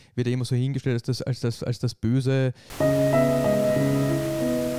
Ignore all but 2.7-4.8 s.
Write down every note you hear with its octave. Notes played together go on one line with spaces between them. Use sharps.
C#3 D#5
B3 E5
G#3 D#5
C#3
E4
B3